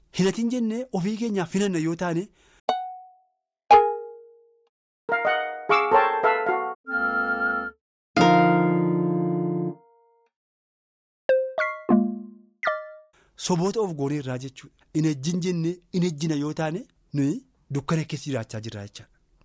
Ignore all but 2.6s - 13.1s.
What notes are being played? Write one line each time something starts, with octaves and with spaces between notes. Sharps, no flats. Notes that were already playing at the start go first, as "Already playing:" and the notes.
F#5
G#4 A#4 G#5
A#4 F5
D#5 F#5
G#4 F5 C#6 D6 E6
A4 A#4 C5 C#5 G5 A5
A4 B4 E5 F5
F#4 F5
C#2 A#3 C4 A4 F6
D3 F3 D#4 A#4 F5
C5
D#5 C#6 F6 B6 C7
G#3 A#3 F4
D#5 D6 F6 A6 B6